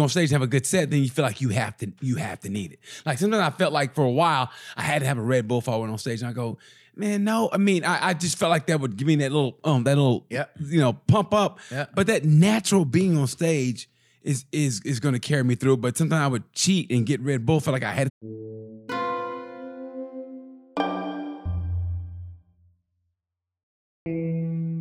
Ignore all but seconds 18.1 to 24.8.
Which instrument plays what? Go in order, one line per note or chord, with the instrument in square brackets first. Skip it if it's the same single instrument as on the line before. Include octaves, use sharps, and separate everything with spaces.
[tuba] A2
[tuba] C4 [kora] F4 B4
[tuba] F#3 [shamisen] D4 G5
[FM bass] F2
[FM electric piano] E3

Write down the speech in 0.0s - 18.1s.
go on stage and have a good set, then you feel like you have to you have to need it. Like sometimes I felt like for a while I had to have a Red Bull if I went on stage, and I go. Man, no. I mean, I, I just felt like that would give me that little, um, that little, Yeah. you know, pump up. Yeah. But that natural being on stage is is is going to carry me through. But sometimes I would cheat and get Red Bull. Felt like I had